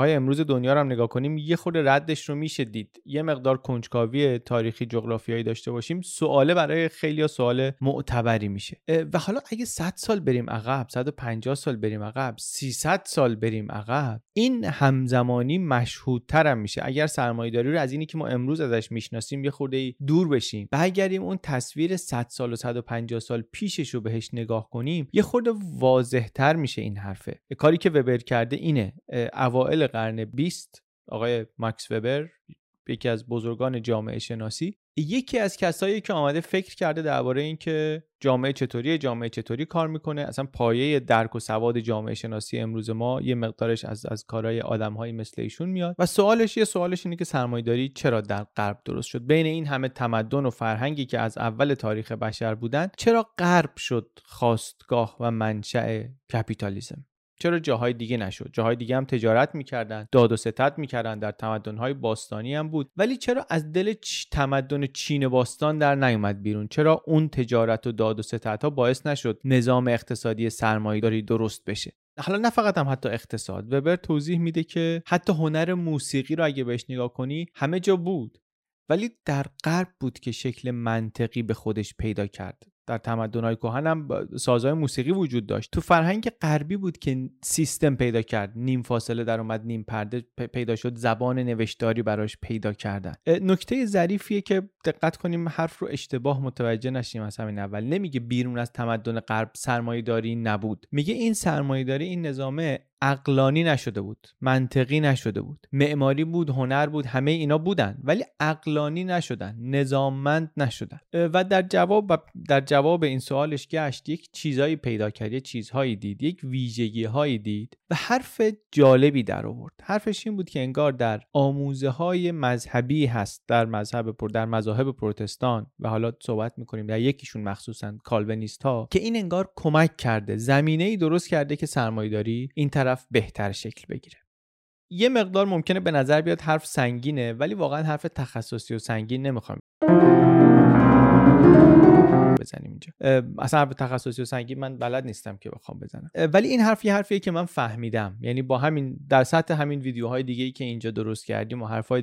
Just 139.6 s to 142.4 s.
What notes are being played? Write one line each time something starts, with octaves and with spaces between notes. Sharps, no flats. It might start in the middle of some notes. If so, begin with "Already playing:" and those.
D#4
F3 E4
F#4
C3 F4
C3 E4
A#3 D4
B2 C#4
C2
C4
B3 C#4
C#4
F#3
C#4
C#3 D4
D#2 F4
D#4
D#2 E4
D#4
F#3
F#4
F3 F#4
C3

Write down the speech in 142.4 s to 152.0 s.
بزنیم اینجا. اصلا حرف تخصصی و سنگین من بلد نیستم که بخوام بزنم. ولی این حرف یه حرفیه که من فهمیدم. یعنی با همین در سطح همین ویدیوهای دیگه ای که اینجا درست کردیم و حرفهای